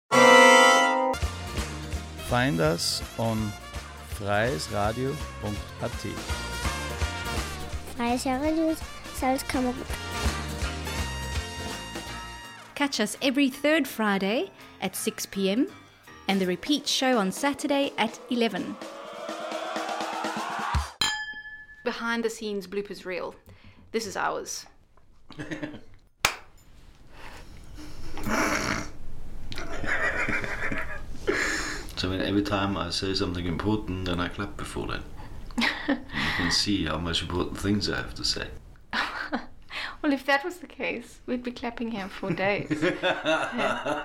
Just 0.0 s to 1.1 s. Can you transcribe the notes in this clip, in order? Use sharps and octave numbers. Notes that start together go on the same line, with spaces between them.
B3 C4 D#4 A4 C5 F5 B5 D6